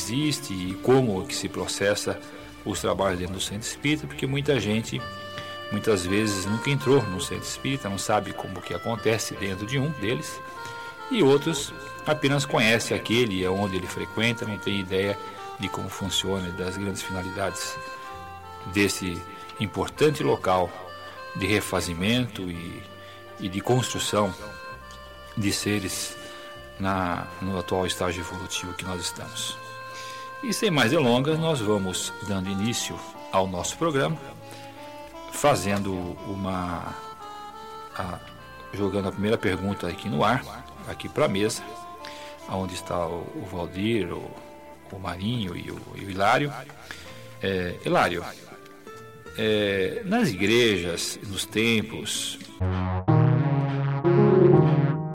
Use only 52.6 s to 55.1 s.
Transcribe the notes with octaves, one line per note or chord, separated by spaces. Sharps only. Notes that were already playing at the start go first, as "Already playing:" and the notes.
Already playing: F#2
A#2 D#3
B2
C#3
C#3 F3
G#3
F#3
F3
D#3